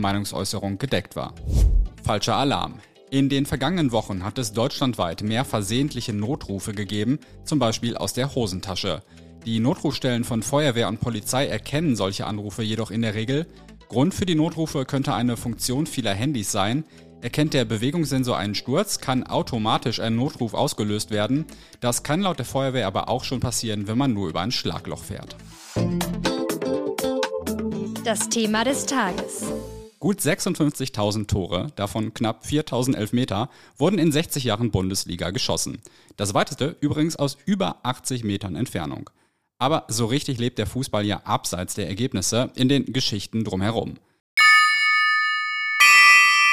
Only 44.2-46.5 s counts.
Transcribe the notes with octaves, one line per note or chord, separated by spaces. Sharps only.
D#6 A6 C#7
D6 B6 D7 D#7 G7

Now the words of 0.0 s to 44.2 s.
Meinungsäußerung gedeckt war. Falscher Alarm. In den vergangenen Wochen hat es deutschlandweit mehr versehentliche Notrufe gegeben, zum Beispiel aus der Hosentasche. Die Notrufstellen von Feuerwehr und Polizei erkennen solche Anrufe jedoch in der Regel. Grund für die Notrufe könnte eine Funktion vieler Handys sein. Erkennt der Bewegungssensor einen Sturz, kann automatisch ein Notruf ausgelöst werden. Das kann laut der Feuerwehr aber auch schon passieren, wenn man nur über ein Schlagloch fährt. Das Thema des Tages. Gut 56.000 Tore, davon knapp 4.000 Elfmeter, wurden in 60 Jahren Bundesliga geschossen. Das weiteste übrigens aus über 80 Metern Entfernung. Aber so richtig lebt der Fußball ja abseits der Ergebnisse in den Geschichten drumherum.